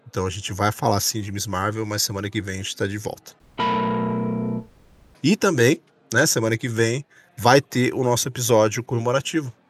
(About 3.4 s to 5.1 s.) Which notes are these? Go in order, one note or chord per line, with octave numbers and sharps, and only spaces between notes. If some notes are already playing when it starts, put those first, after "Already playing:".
B1 A3 A#4 B5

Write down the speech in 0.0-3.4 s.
Então a gente vai falar sim de Miss Marvel, mas semana que vem a gente tá de volta.